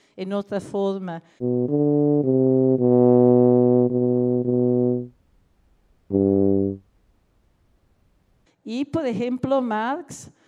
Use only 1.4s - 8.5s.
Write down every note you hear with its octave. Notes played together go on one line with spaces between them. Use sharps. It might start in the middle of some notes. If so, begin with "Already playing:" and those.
Already playing: B2
D3
C3
B2
B2
B2
G2